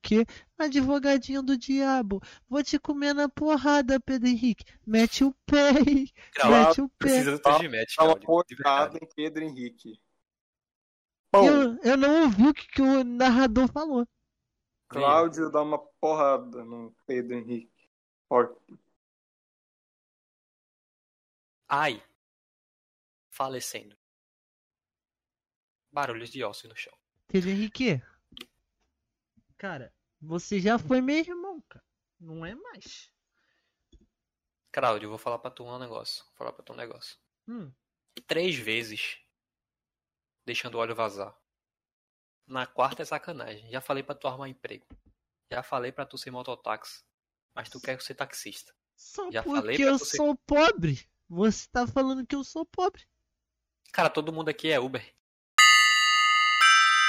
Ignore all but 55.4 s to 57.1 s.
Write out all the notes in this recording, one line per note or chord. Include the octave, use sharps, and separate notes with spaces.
D#6 A6 B6 C7 F7 F#7
E6 G6 D7